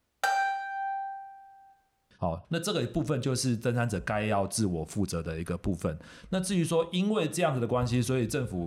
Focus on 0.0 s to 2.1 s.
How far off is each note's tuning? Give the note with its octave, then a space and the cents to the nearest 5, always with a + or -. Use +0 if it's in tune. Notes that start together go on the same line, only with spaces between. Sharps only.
G5 +0